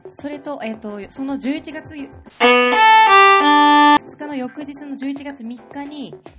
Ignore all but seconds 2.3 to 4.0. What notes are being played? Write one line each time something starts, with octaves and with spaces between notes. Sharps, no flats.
B3
A4
G4
D4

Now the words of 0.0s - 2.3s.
それと、えっ、と、その11月2